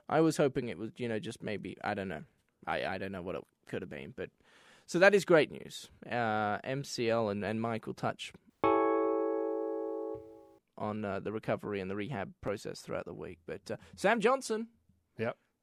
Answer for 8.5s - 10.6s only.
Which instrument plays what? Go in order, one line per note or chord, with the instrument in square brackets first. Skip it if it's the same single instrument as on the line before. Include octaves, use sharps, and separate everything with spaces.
[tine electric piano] E4 G4 A4 C#5 G#5 C#6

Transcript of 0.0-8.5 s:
I was hoping it was, you know, just maybe I don't know, I I don't know what it could have been, but so that is great news. Uh, MCL and and Mike will touch